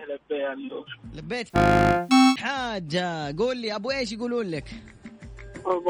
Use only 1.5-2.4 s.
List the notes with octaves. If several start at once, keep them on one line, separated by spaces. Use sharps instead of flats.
G#1 F3
C4 C#6 E6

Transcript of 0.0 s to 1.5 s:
لبيه لبيت